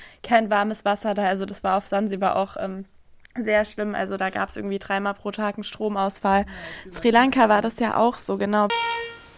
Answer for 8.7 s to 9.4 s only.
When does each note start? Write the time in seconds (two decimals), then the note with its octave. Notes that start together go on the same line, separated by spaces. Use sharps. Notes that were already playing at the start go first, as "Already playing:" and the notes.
Already playing: A#4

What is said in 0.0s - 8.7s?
kein warmes Wasser da. Also das war auf Sansibar auch ähm, sehr schlimm. Also da gab es irgendwie dreimal pro Tag einen Stromausfall. Ja, Sri Lanka war das ja auch so, genau.